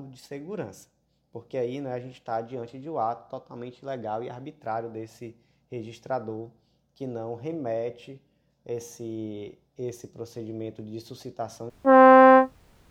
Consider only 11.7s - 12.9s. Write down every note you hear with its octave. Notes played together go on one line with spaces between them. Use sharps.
C4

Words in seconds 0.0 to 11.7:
de segurança, porque aí né, a gente está diante de um ato totalmente ilegal e arbitrário desse registrador que não remete esse, esse procedimento de suscitação